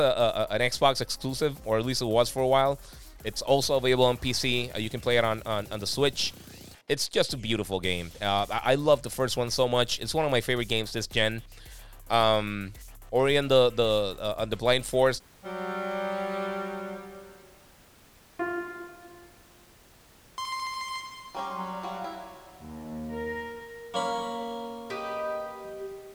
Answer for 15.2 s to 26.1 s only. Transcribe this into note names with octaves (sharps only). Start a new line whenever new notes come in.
F#3 G3
F4
C6
G3 C#4 G4 A#5
F#3 C6
D5
G3 F#4 F5
E4
D#2
A#4
A#3 C#4 B5
G4 B4 D#5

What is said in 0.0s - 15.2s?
a, an Xbox exclusive, or at least it was for a while. It's also available on PC. Uh, you can play it on, on, on, the Switch. It's just a beautiful game. Uh, I, I, love the first one so much. It's one of my favorite games this gen. Um, Ori and the the uh, the Blind Forest,